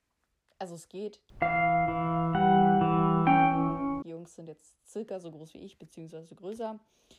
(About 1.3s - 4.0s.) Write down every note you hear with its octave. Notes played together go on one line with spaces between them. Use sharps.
E3 F5
E3
G3 F#5
E3
C#4 G5